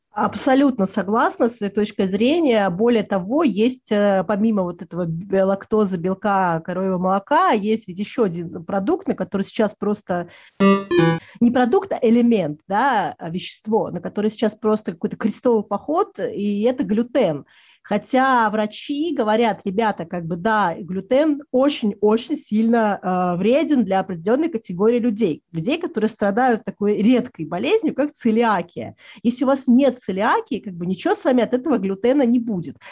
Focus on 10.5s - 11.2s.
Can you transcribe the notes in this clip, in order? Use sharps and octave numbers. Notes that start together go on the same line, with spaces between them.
G3 G4
F4
E3 E4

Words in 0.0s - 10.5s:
Абсолютно согласна с этой точкой зрения. Более того, есть э, помимо вот этого лактозы, белка, коровьего молока, есть ведь еще один продукт, на который сейчас просто